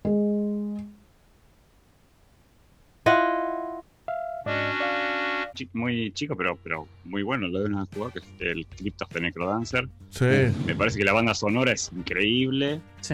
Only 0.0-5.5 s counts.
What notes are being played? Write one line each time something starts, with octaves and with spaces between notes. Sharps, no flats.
G#3
E4 F4 D#5 F#5
E5 F5
G#2 C#4 D4 F#4 D5 D#5
D5 F5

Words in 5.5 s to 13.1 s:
chi- muy chico, pero, pero muy bueno, lo deben jugar, que es el Crypt of the Necrodancer. Sí. Me parece que la banda sonora es increíble, Sí.